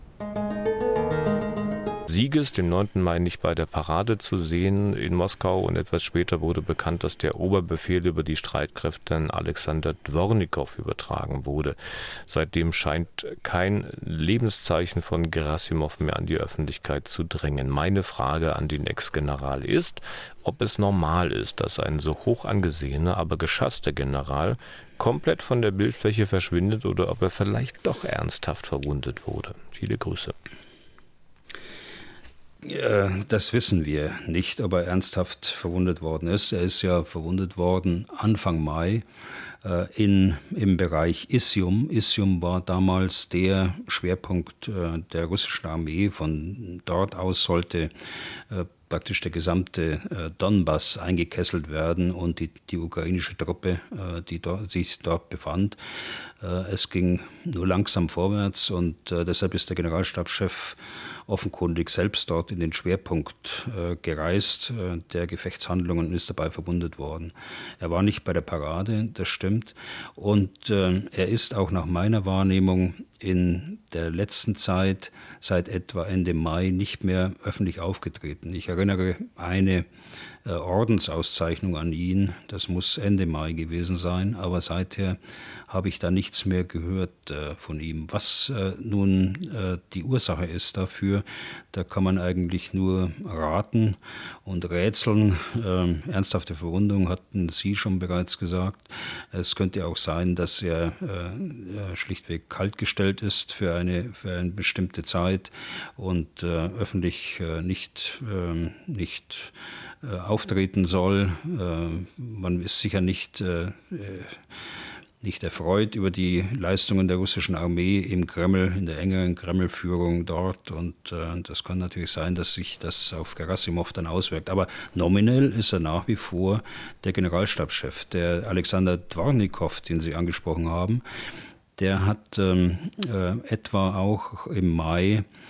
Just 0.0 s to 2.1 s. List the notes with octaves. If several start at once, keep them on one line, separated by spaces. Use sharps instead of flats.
G#3
G#3
D#4
A4
B3
D#2
D#3
G#3
G#3
G#3
D#4
G#4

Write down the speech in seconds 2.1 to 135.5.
Sieges, dem 9. Mai, nicht bei der Parade zu sehen in Moskau und etwas später wurde bekannt, dass der Oberbefehl über die Streitkräfte an Alexander Dvornikow übertragen wurde. Seitdem scheint kein Lebenszeichen von Gerasimov mehr an die Öffentlichkeit zu drängen. Meine Frage an den Ex-General ist, ob es normal ist, dass ein so hoch angesehener, aber geschasster General komplett von der Bildfläche verschwindet oder ob er vielleicht doch ernsthaft verwundet wurde. Viele Grüße. Das wissen wir nicht, ob er ernsthaft verwundet worden ist. Er ist ja verwundet worden Anfang Mai äh, in, im Bereich Isium. Isium war damals der Schwerpunkt äh, der russischen Armee. Von dort aus sollte äh, praktisch der gesamte äh, Donbass eingekesselt werden und die, die ukrainische Truppe, äh, die dort, sich dort befand. Äh, es ging nur langsam vorwärts und äh, deshalb ist der Generalstabschef offenkundig selbst dort in den Schwerpunkt äh, gereist äh, der Gefechtshandlungen und ist dabei verwundet worden. Er war nicht bei der Parade, das stimmt. Und er ist auch nach meiner Wahrnehmung in der letzten Zeit, seit etwa Ende Mai, nicht mehr öffentlich aufgetreten. Ich erinnere eine äh, Ordensauszeichnung an ihn. Das muss Ende Mai gewesen sein, aber seither habe ich da nichts mehr gehört äh, von ihm. Was äh, nun die Ursache ist dafür, da kann man eigentlich nur raten und rätseln. Ähm, ernsthafte Verwundung hatten Sie schon bereits gesagt. Es könnte auch sein, dass er schlichtweg kaltgestellt ist für eine, für eine bestimmte Zeit und öffentlich nicht, ähm, nicht auftreten soll. Äh, man ist sicher nicht, äh, äh, nicht erfreut über die Leistungen der russischen Armee im Kreml, in der engeren Kremlführung dort. Und das kann natürlich sein, dass sich das auf Gerasimov dann auswirkt. Aber nominell ist er nach wie vor der Generalstabschef. Der Alexander Dvornikow, den Sie angesprochen haben, der hat ähm, äh, etwa auch im Mai